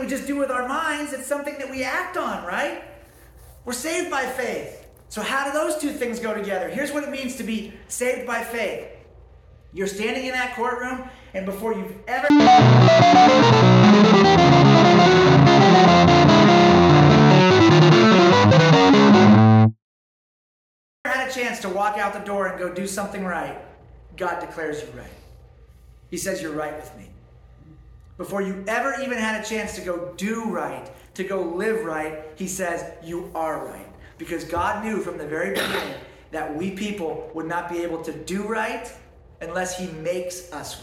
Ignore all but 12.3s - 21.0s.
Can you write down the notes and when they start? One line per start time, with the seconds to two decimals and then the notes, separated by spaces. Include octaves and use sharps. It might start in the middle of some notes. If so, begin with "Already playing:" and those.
Already playing: D4
12.40 A3
12.47 F#5
12.61 B2
12.81 F#3
12.88 E5
13.01 D4 F5
13.15 F#5
13.22 A3
13.28 C5
13.42 B2 A#4
13.52 A4
13.63 F#3
13.83 G#3 F#4
13.93 G#4
14.03 F3 A4
14.14 G4
14.24 E2 G4
14.38 F4
14.44 C#3
14.51 F4
14.65 G#3
14.75 E4
14.85 F3 F4
14.99 F4
15.05 E2 F#4
15.26 C#3
15.46 G#3 F4
15.61 G4
15.67 F3
15.74 F#4
15.88 F2 F4
16.08 D3 F4
16.28 G#3 E4
16.48 F3 F4
16.69 F2
16.89 D3
17.09 A3
17.30 F#3
17.50 G#2 F#4
17.60 E4
17.71 D#3 F4
17.81 F4
17.91 A3 F4
18.11 F#3
18.18 F4
18.32 G#2 B4
18.51 D#3 C5
18.59 B4
18.72 C#4 A#4
18.93 G#3 G#4
19.14 A2 F#4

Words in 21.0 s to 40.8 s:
had a chance to walk out the door and go do something right, God declares you right. He says, You're right with me. Before you ever even had a chance to go do right, to go live right, He says, You are right. Because God knew from the very beginning that we people would not be able to do right unless He makes us